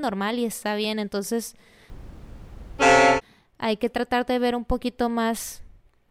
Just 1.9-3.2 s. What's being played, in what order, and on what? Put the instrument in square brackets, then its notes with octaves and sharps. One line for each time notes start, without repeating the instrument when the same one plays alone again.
[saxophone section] C3 C#4 [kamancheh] A4 F5